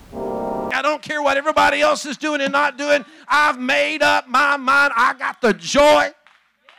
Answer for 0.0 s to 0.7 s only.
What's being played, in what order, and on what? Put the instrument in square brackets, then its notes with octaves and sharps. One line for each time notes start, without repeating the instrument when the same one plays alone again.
[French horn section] D2 C3 D#3 G3 A#3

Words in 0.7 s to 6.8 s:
I don't care what everybody else is doing and not doing. I've made up my mind. I got the joy